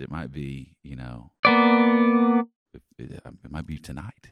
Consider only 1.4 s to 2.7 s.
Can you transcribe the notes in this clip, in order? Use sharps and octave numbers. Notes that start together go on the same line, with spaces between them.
A#3 B3 D5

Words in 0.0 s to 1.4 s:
it might be you know